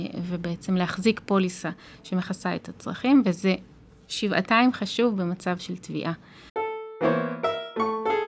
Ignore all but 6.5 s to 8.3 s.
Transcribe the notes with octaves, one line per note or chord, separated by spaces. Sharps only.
A4
E3 A#3 B3 E4 C5 C#5
A#4 E5
A3 C#6
G#4 A4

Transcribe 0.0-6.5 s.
ובעצם להחזיק פוליסה שמכסה את הצרכים, וזה שבעתיים חשוב במצב של תביעה.